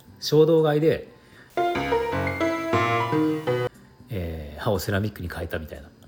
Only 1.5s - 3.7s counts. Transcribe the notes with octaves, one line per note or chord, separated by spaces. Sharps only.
F4
C#2
A#4
F#1
C7
E4
A#2
B5
D#3
B2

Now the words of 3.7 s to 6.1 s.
えー、歯をセラミックに変えたみたいな、ま